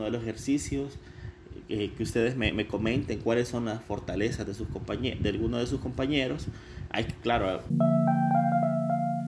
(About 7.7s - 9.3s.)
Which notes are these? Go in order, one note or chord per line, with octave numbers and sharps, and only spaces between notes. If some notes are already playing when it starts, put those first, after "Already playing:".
Already playing: D3 F3 A#3
E5
G5
G5
F5
F5
E5
F5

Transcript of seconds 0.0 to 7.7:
de los ejercicios eh, que ustedes me, comenten cuáles son las fortalezas de, sus compañeros, de alguno de sus compañeros. Hay que, claro,